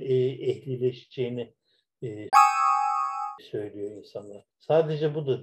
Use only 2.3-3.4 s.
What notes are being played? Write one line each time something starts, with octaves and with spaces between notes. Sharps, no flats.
G5 G#5 C#6 D#6 E6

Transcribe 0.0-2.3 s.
e, ehlileşeceğini e,